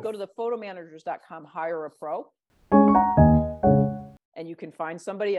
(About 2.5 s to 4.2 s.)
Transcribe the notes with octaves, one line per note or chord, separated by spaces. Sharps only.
G#3 C#4 G#5 C#6
C#6
F#5 A#5
D#2 D#5 G#5
C#3 G#3 C#5 F#5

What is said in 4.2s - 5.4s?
and you can find somebody.